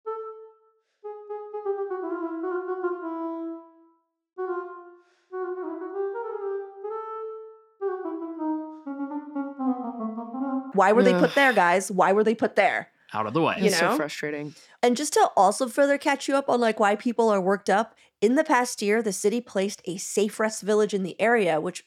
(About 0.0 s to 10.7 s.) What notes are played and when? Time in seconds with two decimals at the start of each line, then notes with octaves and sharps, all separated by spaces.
0.07 A4
1.04 G#4
1.30 G#4
1.53 G#4
1.65 G4
1.77 G4
1.90 F#4
2.03 E4
2.12 F4
2.22 E4
2.43 F#4
2.51 F4
2.68 F#4
2.83 F4
3.00 E4
4.38 F#4
4.47 F4
5.33 F#4
5.44 F4
5.56 F#4
5.64 D#4
5.69 E4
5.81 F#4
5.93 G4
6.14 A#4
6.23 A4
6.32 G#4
6.41 G4
6.83 G#4
6.90 A4
7.82 G4
7.89 F#4
8.05 E4
8.22 E4
8.38 D#4
8.86 C#4
8.99 C#4
9.11 D4
9.35 C#4
9.59 C4
9.67 B3
9.84 A#3
10.00 A3
10.17 A#3
10.33 C4
10.40 C#4
10.48 C4